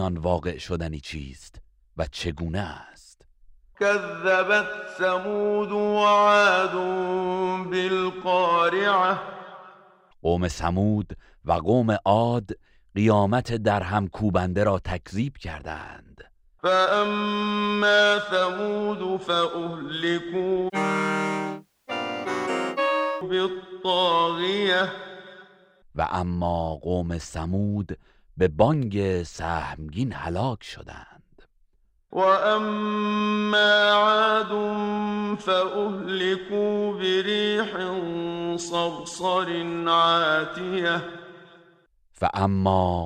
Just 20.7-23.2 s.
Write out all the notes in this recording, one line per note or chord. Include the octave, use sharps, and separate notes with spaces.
D#3 G3
G2 A#2 B3 C4 D5 F5
G2 B2 F#3 G3 F#4
E3 F#3 G#3 A#3 C4 A#4
D#4 C#5